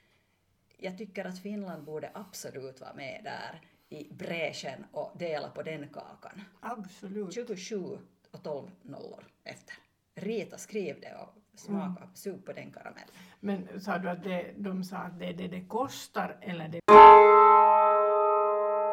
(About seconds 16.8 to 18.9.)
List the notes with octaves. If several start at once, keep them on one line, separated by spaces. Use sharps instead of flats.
G#3 A4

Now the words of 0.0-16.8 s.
Jag tycker att Finland borde absolut vara med där i bräschen och dela på den kakan. Absolut. 27 och 12 nollor efter. Rita, skriv det och smaka, mm. sug på den karamellen. Men sa du att det, de sa att det är det det kostar eller det